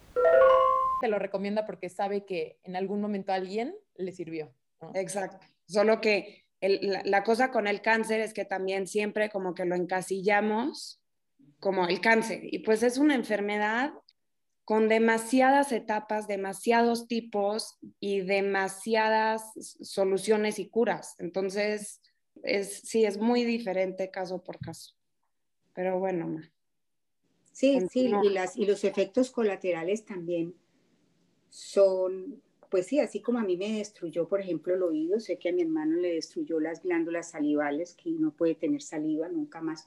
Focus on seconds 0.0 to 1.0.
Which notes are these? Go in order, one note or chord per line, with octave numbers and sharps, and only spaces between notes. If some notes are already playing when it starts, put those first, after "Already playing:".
B4
E5
C5
C#6
C6